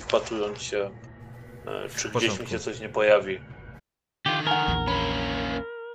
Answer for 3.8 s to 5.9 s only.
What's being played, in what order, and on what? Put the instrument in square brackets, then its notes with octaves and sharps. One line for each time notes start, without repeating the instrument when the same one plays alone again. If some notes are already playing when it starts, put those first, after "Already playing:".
[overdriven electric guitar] D3 D#3 [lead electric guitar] F4 G4
[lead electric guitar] A#4 [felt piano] F#5 G#5
[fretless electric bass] A#1 E2
[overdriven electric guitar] A#3 C#4 [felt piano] B5